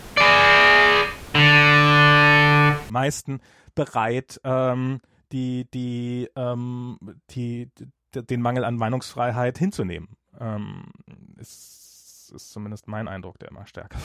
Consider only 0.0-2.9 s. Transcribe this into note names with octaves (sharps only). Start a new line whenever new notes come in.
G#4 D5
D3